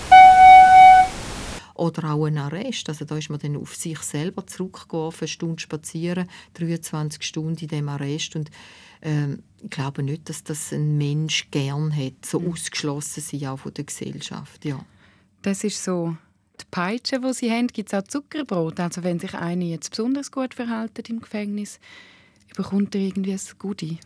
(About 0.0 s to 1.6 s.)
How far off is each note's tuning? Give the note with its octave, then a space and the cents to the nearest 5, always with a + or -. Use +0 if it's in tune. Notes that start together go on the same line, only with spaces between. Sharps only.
F#5 +20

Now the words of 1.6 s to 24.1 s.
Oder auch ein Arrest. Also da ist man dann auf sich selber zurückgeworfen, eine Stunde spazieren, 23 Stunden in dem Arrest und ähm, ich glaube nicht, dass das ein Mensch gern hat, so mhm. ausgeschlossen sein auch von der Gesellschaft, ja. Das ist so die Peitsche, die sie haben. Gibt es auch Zuckerbrot? Also wenn sich einer jetzt besonders gut verhält im Gefängnis, bekommt er irgendwie ein Goodie?